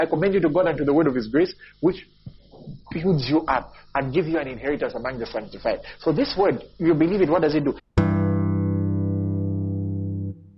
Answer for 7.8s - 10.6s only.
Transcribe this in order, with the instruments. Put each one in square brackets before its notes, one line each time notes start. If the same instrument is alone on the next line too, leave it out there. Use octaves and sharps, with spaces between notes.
[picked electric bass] G2 E3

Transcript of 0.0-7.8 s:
I commend you to God and to the word of his grace, which builds you up and gives you an inheritance among the sanctified. So this word, you believe it, what does it do?